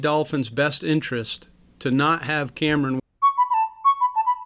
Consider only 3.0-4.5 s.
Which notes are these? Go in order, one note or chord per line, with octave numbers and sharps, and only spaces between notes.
C#6
B5
B5
A5
C#6
B5
A5
B5